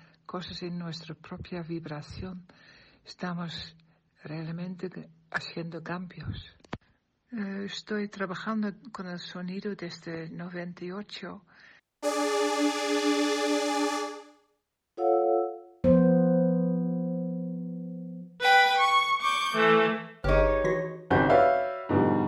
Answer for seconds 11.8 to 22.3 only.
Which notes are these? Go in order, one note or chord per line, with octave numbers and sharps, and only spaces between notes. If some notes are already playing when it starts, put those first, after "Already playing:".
D4 G#4 D5
F4 A4 C#5 F5 F#5 E6
F3 B3 C5
B4 G5 B5
C#6
C#6 D6 G6
E3 A3
G1 D#4 G4 G#4 B4 C#5
E3 F#4 A#6
G#1 G#2 C#3 C4 F#4 G6
F#4 B4 C#5 D5 E5 F5
G#2 B2 D3 F3 G3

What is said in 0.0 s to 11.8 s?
cosas en nuestra propia vibración, estamos realmente haciendo cambios. Eh, estoy trabajando con el sonido desde 98